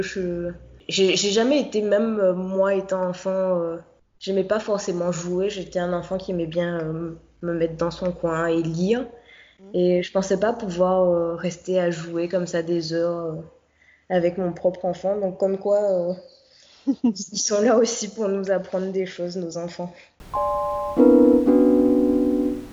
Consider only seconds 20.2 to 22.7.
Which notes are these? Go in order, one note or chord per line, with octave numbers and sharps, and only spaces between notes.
D5 G#5 C6
B3 C4 D4 E4 A#4 B4
B3 C#4 D4 F#4 B4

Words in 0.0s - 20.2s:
Je j'ai jamais été, même euh, moi étant enfant, euh, j'aimais pas forcément jouer. J'étais un enfant qui aimait bien euh, me mettre dans son coin et lire. Et je pensais pas pouvoir euh, rester à jouer comme ça des heures avec mon propre enfant. Donc comme quoi, euh, ils sont là aussi pour nous apprendre des choses, nos enfants.